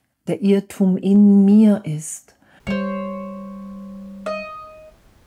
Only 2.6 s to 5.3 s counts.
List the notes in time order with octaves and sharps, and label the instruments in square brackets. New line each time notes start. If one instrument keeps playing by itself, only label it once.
[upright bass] G3 [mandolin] C5 C#5
[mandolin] D#5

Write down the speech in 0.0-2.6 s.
der Irrtum in mir ist